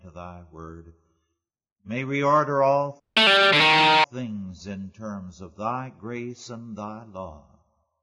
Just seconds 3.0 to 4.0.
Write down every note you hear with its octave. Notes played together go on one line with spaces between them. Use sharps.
A3
G3
D3
D#3